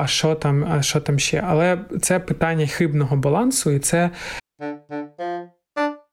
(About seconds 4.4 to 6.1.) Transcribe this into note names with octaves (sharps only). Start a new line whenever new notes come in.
D3
D3
F3
D4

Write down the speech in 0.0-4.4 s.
А що там а що там ще? Але це питання хибного балансу, і це